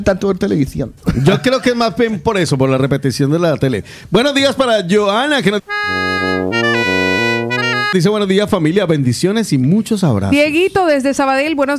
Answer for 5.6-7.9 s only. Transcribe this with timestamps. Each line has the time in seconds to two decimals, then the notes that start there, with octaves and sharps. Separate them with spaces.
5.69 G#4
5.86 F#2
6.19 F#2
6.52 A#2 A#4
6.63 D5
6.74 B4
6.85 F#2
7.18 A#2
7.50 B2 B4
7.58 G#4
7.62 A#4
7.73 G#4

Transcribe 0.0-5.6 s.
tanto ver televisión. Yo creo que es más bien por eso, por la repetición de la tele. Buenos días para Joana, que nos